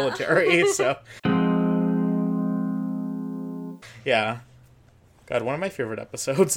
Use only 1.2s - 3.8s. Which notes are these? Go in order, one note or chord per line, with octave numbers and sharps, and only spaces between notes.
F3 G#3 C4 D#4 F#5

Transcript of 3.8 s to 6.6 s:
yeah. God, one of my favorite episodes